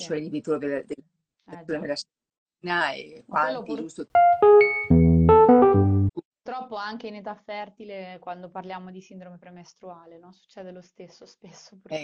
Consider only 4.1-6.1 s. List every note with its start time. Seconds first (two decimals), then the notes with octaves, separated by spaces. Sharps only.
4.15 F5
4.42 G#4
4.61 C#7
4.90 E2
5.29 A4
5.49 B3
5.62 G4
5.74 G2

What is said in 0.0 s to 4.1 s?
Cioè inibitore della, della, della melatonina e quanti, giusto?